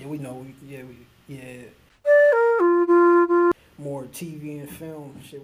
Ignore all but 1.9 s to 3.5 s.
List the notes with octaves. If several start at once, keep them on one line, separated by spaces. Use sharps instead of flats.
D5
A#4
F4
F4
F4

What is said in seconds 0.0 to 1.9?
yeah, we know. We, yeah, we, yeah,